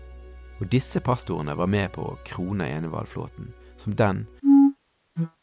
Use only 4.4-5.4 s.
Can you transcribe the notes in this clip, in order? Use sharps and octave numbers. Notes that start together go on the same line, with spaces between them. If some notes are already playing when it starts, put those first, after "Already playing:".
C#4
E3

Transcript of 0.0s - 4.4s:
Og disse pastorene var med på å krone Enevaldflåten som den